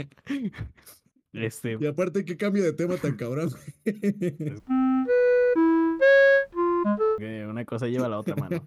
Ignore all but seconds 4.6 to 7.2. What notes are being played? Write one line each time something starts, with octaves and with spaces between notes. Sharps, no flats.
C4
B4
E4
C#5
F4
G#3
A4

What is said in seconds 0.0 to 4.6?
Este, Y aparte, qué cambio de tema tan cabrón. es